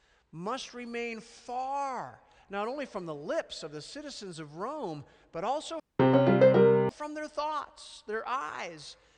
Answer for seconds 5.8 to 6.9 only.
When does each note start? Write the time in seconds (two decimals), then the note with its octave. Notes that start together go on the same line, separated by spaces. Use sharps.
5.99 C3 C4
6.13 C#4
6.26 G3 F4
6.41 C5
6.54 G3 A#4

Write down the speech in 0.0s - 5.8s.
must remain far, not only from the lips of the citizens of Rome, but also